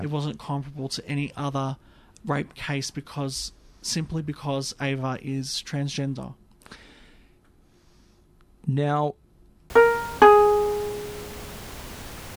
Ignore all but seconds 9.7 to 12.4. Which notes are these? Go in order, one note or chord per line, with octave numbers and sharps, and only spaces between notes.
A#4
G#4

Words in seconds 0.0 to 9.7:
It wasn't comparable to any other rape case because simply because Ava is transgender. Now,